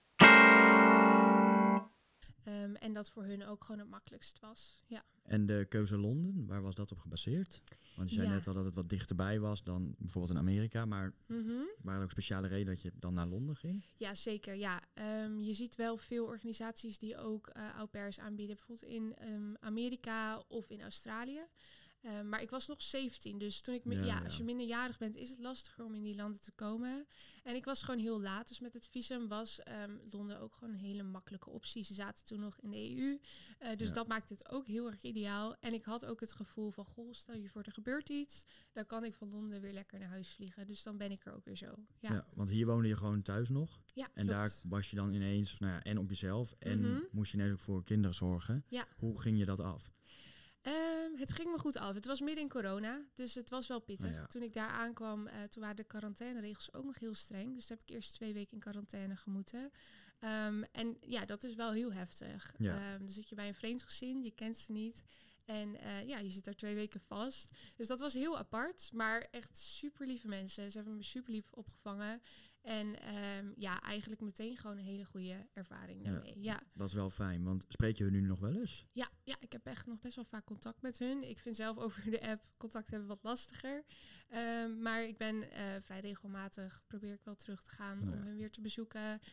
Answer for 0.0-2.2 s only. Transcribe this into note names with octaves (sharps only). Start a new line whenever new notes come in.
G3 A3 C#4 F#4 A#4 C5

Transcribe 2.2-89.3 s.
Um, en dat voor hun ook gewoon het makkelijkst was. Ja. En de keuze Londen, waar was dat op gebaseerd? Want je zei Ja. net al dat het wat dichterbij was dan bijvoorbeeld in Amerika. Maar Mhm. waren er ook speciale redenen dat je dan naar Londen ging? Ja, zeker. Ja. Um, je ziet wel veel organisaties die ook au pairs aanbieden. Bijvoorbeeld in um, Amerika of in Australië. Eh, maar ik was nog 17, dus toen ik... Ja, als je minderjarig bent, is het lastiger om in die landen te komen. En ik was gewoon heel laat, dus met het visum was ehm, Londen ook gewoon een hele makkelijke optie. Ze zaten toen nog in de EU, eh, dus Ja. dat maakte het ook heel erg ideaal. En ik had ook het gevoel van, goh, stel je voor er gebeurt iets, dan kan ik van Londen weer lekker naar huis vliegen. Dus dan ben ik er ook weer zo. Ja, Ja. want hier woonde je gewoon thuis nog. ja En klopt. daar was je dan ineens, nou ja, en op jezelf. En Mhm. moest je ineens ook voor kinderen zorgen. Ja. Hoe ging je dat af? Ehm, het ging me goed af. Het was midden in corona, dus het was wel pittig. Ja. Toen ik daar aankwam, eh, toen waren de quarantaineregels ook nog heel streng. Dus toen heb ik eerst twee weken in quarantaine gemoeten. Ehm, en ja, dat is wel heel heftig. Ja. Ehm, dan zit je bij een vreemd gezin, je kent ze niet. En eh, ja, je zit daar twee weken vast. Dus dat was heel apart, maar echt super lieve mensen. Ze hebben me super lief opgevangen. En ja, eigenlijk meteen gewoon een hele goede ervaring daarmee. Ja. Dat is wel fijn, want spreek je hun nu nog wel eens? Ja, ja, ik heb echt nog best wel vaak contact met hun. Ik vind zelf over de app contact hebben wat lastiger. Ehm, maar ik ben eh, vrij regelmatig, probeer ik wel terug te gaan Ja. om hen weer te bezoeken.